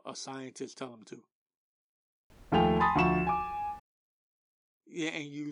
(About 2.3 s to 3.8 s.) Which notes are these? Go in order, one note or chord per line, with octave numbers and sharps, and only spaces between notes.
D#2 F3 A3 G5 G#5 F7
G#5 A5 B5 C6 D#6 A6
D2 F3 C#6 E7
G#5 D6